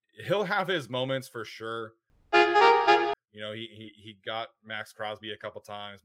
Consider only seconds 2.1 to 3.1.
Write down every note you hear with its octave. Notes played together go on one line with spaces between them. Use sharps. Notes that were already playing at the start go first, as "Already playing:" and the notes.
F4 G#4
G#4
G4 A#4
F4 G#4